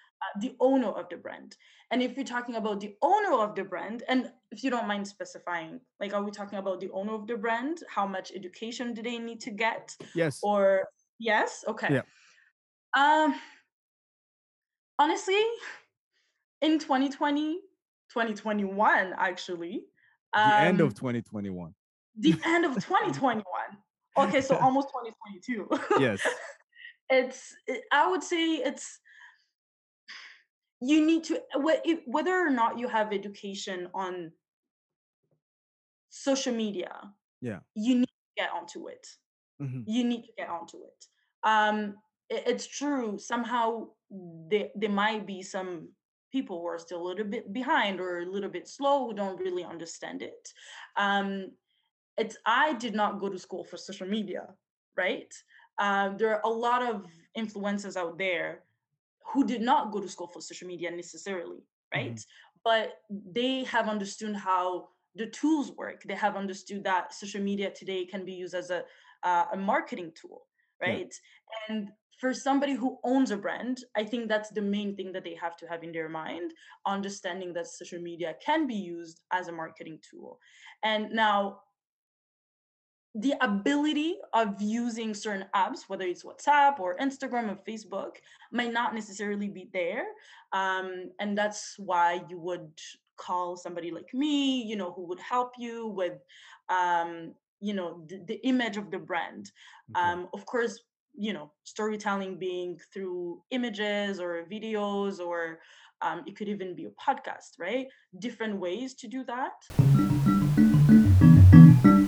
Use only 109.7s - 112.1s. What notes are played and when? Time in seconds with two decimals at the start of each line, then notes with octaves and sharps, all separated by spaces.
109.79 C#3
109.95 G3 D4
110.10 C#3
110.26 G3 D4
110.42 D3
110.57 A3 D4
110.74 D3
110.89 A3 D4
111.05 F#2
111.21 C#3 E3 B3 D4
111.37 F#2
111.53 C#3 E3 B3 D4
111.68 B2
111.84 G3 D4